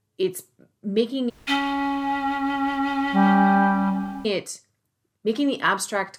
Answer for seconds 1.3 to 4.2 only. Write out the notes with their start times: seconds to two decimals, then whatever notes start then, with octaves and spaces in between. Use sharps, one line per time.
1.48 C#4
3.12 G3